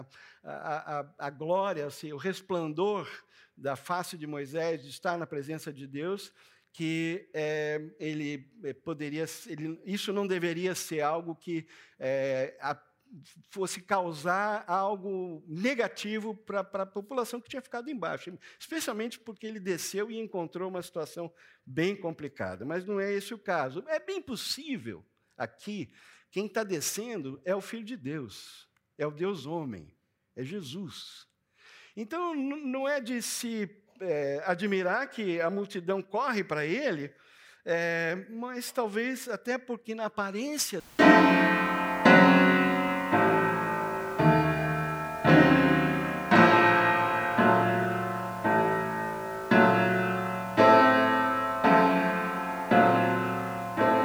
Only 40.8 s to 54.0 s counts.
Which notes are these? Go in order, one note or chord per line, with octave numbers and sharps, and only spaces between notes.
F#2 F3 A3 D#4
F#2 C#3 F#3 C4
A1 A2 F3
D#2 D#3 A3
D#2 C#3 F#3 C4 D#4
A#1 A2 F3
A#2 F#3 A3
A1 A2 A3
A#2 F#3 A3
A2 A3 C4
F#2 F3 A3
A#2 F#3 C4 F4 A4
A2 A3 C4